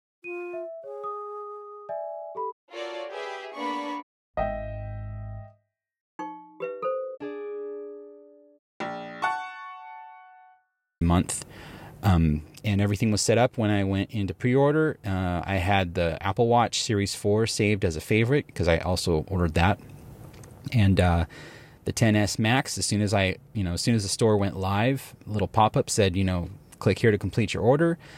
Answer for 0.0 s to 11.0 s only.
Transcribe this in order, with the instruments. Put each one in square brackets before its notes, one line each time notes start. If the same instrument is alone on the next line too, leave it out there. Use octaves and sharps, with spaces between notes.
[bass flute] F4 [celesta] D#7
[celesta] E5
[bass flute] G#4 [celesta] C#5
[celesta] D#6
D5 E5 G#5
G4 A4 B5
[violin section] F4 F#4 A4 A#4 C#5 D5
G4 G#4 B4 E5
A#3 B3 D4 D5 B5 C#6
[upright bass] G#1 G#2 [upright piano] D#5 E5 G5
[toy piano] D#4 G5 C#6
G4 B4 E5
A4 C5
[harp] D4 G#4 D5
[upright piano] A#1
F#5 A5 C#6